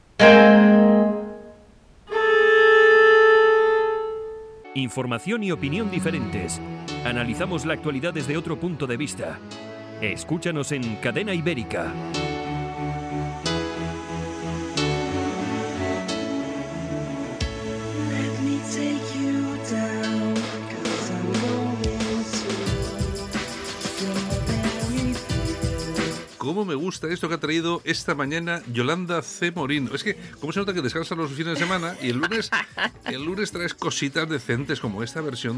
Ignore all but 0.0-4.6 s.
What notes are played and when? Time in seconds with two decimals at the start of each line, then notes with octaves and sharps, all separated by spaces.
0.20 G#3 A#3 C4
2.11 G#4 A4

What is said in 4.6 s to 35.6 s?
información y opinión diferentes. Analizamos la actualidad desde otro punto de vista. Escúchanos en Cadena Ibérica. Cómo me gusta esto que ha traído esta mañana Yolanda C. Morín. Es que, ¿cómo se nota que descansan los fines de semana? Y el lunes, el lunes traes cositas decentes como esta versión